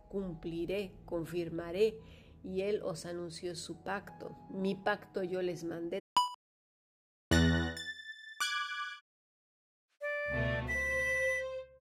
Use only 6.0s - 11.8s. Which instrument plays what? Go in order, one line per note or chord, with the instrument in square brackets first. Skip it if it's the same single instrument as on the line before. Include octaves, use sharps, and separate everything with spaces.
[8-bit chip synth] B5
[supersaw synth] E2 F#6 A6 A#6
A6
D6 F#6 G#6
[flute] D5
[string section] C#2 B2 A3
[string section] C5 [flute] B6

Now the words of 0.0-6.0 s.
Cumpliré, confirmaré. Y él os anunció su pacto. Mi pacto yo les mandé.